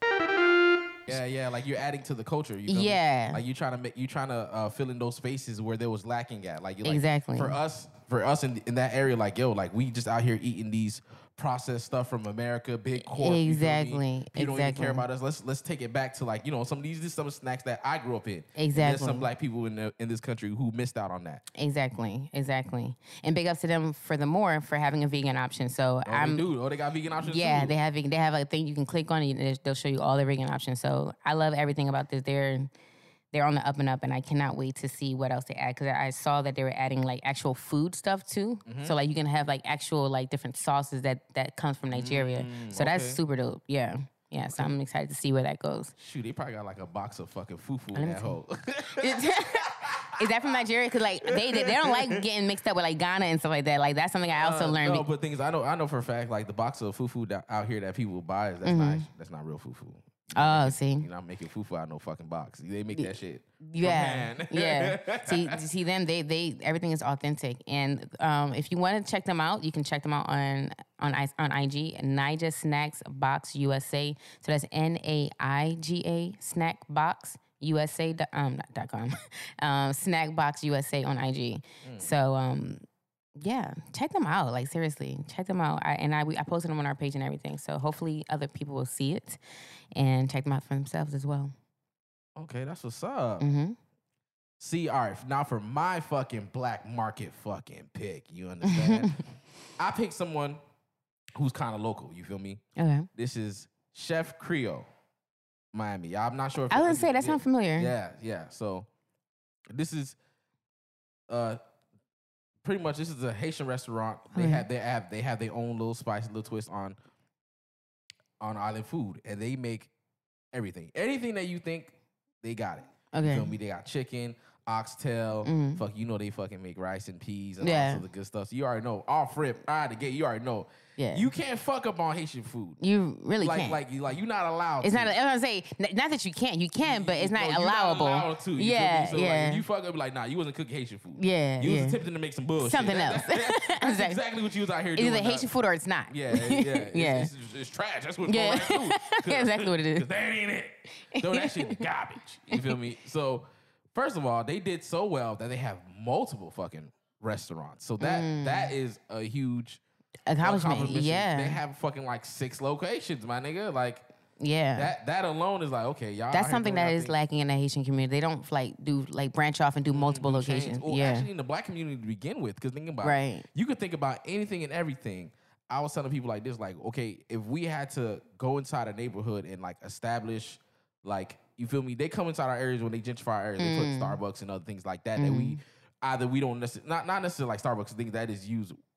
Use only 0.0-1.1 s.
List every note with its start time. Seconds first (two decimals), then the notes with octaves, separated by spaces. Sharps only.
0.02 A#4
0.11 G4
0.20 E4
0.28 G4
0.37 F4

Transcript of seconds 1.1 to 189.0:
Yeah, yeah. Like you're adding to the culture. You? Yeah. Like you trying to make you trying to uh, fill in those spaces where there was lacking at. Like you like Exactly. for us for us in in that area. Like yo, like we just out here eating these processed stuff from America, big corp. you feel me? Exactly, People don't even care about us. Let's let's take it back to like you know some of these. This is some snacks that I grew up in. Exactly. There's some black people in the, in this country who missed out on that. Exactly, exactly. And big ups to them for the more for having a vegan option. So Oh, I'm they do. Oh, they got vegan options. Yeah, too. they have vegan. They have a thing you can click on and they- they'll show you all the vegan options. So I love everything about this. They're they're on the up and up, and I cannot wait to see what else they add because I saw that they were adding like actual food stuff too. Mm-hmm. So like you can have like actual like different sauces that that comes from Nigeria. so that's Mm, super dope. Yeah, yeah. So I'm excited to see where that goes. Shoot, they probably got like a box of fucking fufu in that hole. Is that from Nigeria? Because like they they don't like getting mixed up with like Ghana and stuff like that. Like that's something I also Uh, learned. No, but things I know, I know for a fact, like the box of fufu that, out here that people buy, is that's Mm-hmm. not that's not real fufu. oh, see. You know, I'm making fufu out of no fucking box. They make that shit. Yeah, yeah. See, see them. They, they, everything is authentic. And um, if you want to check them out, you can check them out on on on IG. Naija Snacks Box USA. So that's N A I G A Snack Box USA. dot- Um, not dot com. um, Snack Box USA on IG. So um. Yeah, check them out. Like seriously, check them out. I, and I we, I posted them on our page and everything. So hopefully other people will see it and check them out for themselves as well. Okay, that's what's up. Mm-hmm. See, all right, now for my fucking black market fucking pick. You understand? I picked someone who's kind of local. You feel me? Okay. This is Chef Creole, Miami. Yeah, I'm not sure. if I was gonna say that yeah. sounds familiar. Yeah, yeah. So this is uh pretty much this is a Haitian restaurant. They Okay. have they have they have their own little spice, little twist on on island food, and they make everything. Anything that you think, they got it. Okay. You feel me? They got chicken, oxtail. Mm. Fuck, you know they fucking make rice and peas and Yeah. all of good stuff. So you already know. All frip, out the gate. You already know. Yeah. You can't fuck up on Haitian food. You really like can't. like you like you're not allowed. it's to. not. I was gonna say not that you can't. You can, but it's not No, allowable. allowed to, you yeah? So yeah. Like, you fuck up, like, nah, you wasn't cooking Haitian food. Yeah, You yeah. was attempting to make some bullshit. Something else. that- that's Exactly. exactly what you was out here it's doing. either. Haitian food or it's not. Yeah, yeah. Yeah. It's, it's, it's trash. That's what Yeah. going right. Yeah, exactly what it is. 'Cause that ain't it. Throw that shit in the garbage. You feel me? So, first of all, they did so well that they have multiple fucking restaurants. So that Mm. that is a huge Accomplishment. Yeah. They have fucking like six locations, my nigga. Like yeah. that that alone is like, okay, y'all. out That's here something doing that y'all is thing. lacking in the Haitian community. They don't like do like branch off and do multiple change. locations. Well, yeah. actually, in the black community to begin with, because think about Right. it, you could think about anything and everything. I was telling people like this, like, okay, if we had to go inside a neighborhood and like establish, like, you feel me? They come inside our areas when they gentrify our areas, they put Mm. Starbucks and other things like that that we either we don't necessarily not not necessarily like Starbucks, things that is used.